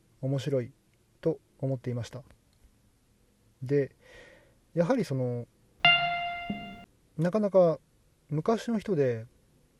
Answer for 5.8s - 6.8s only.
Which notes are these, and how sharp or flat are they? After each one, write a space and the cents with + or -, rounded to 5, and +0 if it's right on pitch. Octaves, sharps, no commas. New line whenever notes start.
F5 -5